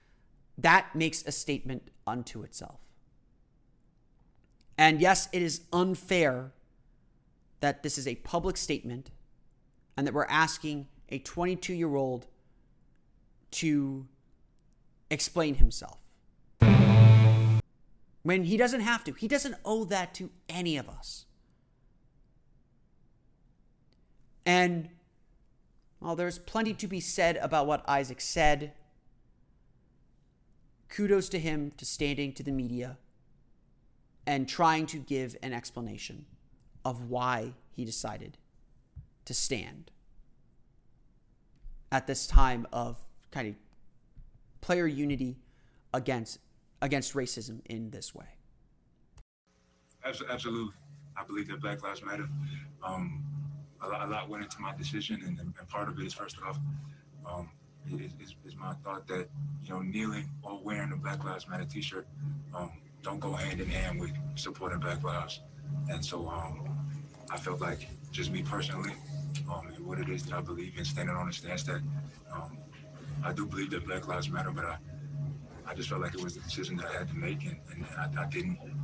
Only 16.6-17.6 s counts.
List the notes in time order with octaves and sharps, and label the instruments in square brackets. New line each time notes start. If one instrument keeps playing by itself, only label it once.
[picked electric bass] A2
G3
C3
A2